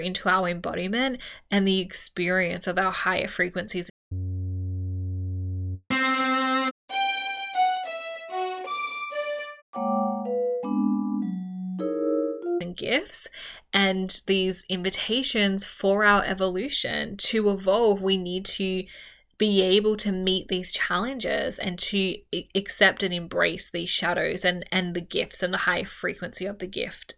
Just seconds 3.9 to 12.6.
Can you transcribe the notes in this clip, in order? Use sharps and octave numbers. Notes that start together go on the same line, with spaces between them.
F#2
C4
G5
F#5
E5
F#4
D6
D5
G#3 A#3 C#5 F#5 G5 D6
B4 F5
G#3 B3 C4 D4
F#3
D#4 E4 G#4 A#4 C#5 E6
F4 F5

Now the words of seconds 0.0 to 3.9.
into our embodiment and the experience of our higher frequencies